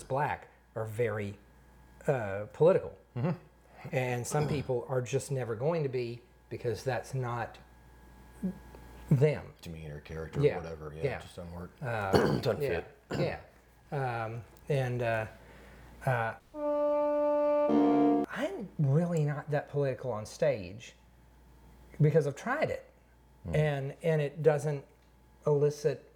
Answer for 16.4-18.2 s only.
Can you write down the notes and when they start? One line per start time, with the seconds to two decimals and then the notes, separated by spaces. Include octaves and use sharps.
16.56 D4
17.68 D2 A#3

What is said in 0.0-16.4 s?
Black, are very uh, political, and some people are just never going to be because that's not them. Demeanor, character, Yeah, whatever. Yeah, yeah. just doesn't work. Uh, doesn't yeah, fit. yeah. Um, and uh, uh,